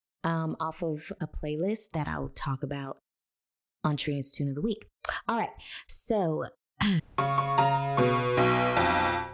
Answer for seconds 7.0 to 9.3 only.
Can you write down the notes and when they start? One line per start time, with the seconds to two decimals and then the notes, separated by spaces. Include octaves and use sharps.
7.18 C#3 C#6
7.38 C#6
7.58 C#3 A#5
7.97 B2 C#6
8.37 B1
8.77 F2